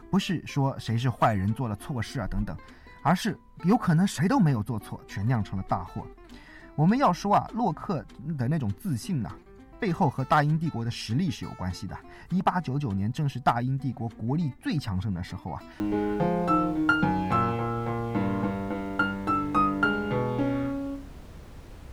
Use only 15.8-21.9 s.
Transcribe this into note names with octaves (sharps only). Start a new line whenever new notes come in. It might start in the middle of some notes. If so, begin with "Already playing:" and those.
Already playing: G#2
G#3
F3
D#3 E6
D#3
F6
F#2
A#2 E6
A#2
A#2
G2
G2
G2
G2 F6
D3 E6
G2 D#6
G#3 F6
B2
C#4